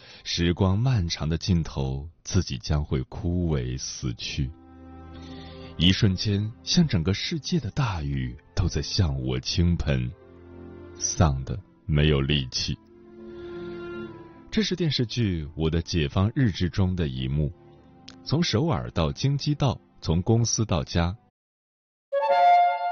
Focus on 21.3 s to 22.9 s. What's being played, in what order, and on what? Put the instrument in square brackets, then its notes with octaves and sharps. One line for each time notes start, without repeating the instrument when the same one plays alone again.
[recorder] C#5
A5
F5